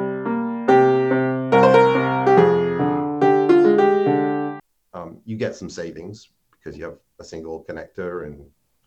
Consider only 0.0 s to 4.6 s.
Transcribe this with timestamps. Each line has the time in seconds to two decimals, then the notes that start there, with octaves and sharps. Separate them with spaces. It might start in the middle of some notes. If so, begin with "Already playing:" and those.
Already playing: C3 G3
0.25 A#3
0.68 C3 G4
1.11 C3
1.52 C2 A#4
1.63 C5
1.74 A#4
1.95 C3
2.27 G4
2.37 F2 G#4
2.79 D3
3.21 D3 G4
3.49 F4
3.64 G#3
3.78 G4
4.06 D3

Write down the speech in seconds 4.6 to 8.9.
Um, you get some savings because you have a single connector and,